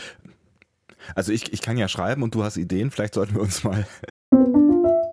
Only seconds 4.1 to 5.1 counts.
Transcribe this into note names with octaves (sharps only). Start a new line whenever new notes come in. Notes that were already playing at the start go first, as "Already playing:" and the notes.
C4
B3
D4
F4
E5